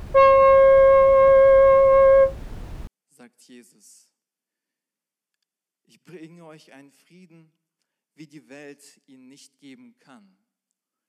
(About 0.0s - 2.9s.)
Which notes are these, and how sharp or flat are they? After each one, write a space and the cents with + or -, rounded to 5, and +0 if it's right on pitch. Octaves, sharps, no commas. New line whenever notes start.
C#5 -45